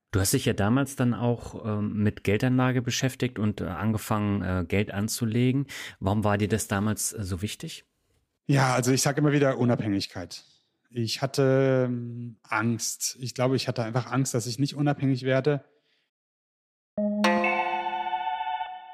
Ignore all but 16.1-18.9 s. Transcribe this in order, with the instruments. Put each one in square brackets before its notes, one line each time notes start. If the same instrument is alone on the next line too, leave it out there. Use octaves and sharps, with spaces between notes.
[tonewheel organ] G#3
[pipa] F3
[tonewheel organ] F#5 A5